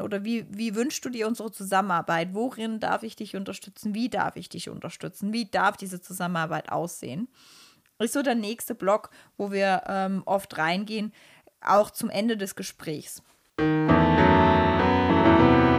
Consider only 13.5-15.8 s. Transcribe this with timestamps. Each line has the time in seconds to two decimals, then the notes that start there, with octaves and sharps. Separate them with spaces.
13.58 D#3
13.88 E2 E3 A3
14.18 F#2 F#3
14.79 F#2 F#3 B3
15.09 E3 A3
15.17 F#3
15.24 E2 E3
15.39 C3 B3